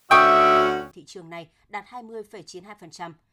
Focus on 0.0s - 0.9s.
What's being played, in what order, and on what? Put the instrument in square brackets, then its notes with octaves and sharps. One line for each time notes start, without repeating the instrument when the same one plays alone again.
[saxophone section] D2 C#4 F#4 [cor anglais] E5 [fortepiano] G5 C#6 D#6